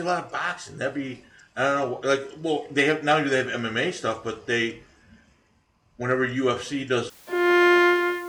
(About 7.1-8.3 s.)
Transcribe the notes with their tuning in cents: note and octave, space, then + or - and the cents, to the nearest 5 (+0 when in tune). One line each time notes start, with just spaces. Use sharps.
F4 +10